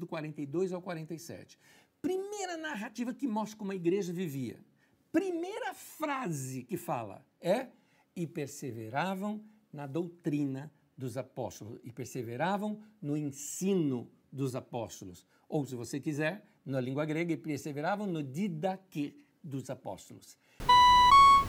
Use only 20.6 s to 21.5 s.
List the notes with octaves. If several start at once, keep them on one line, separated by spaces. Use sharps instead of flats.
B5
C#6